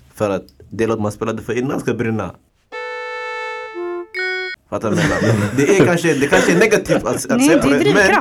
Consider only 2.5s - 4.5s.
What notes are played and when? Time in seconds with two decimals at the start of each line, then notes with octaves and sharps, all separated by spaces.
2.72 A4 B4
3.74 F4
4.15 F#4 F#6 A#6 C#7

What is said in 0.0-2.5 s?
för att det lag man spelade för innan ska brinna.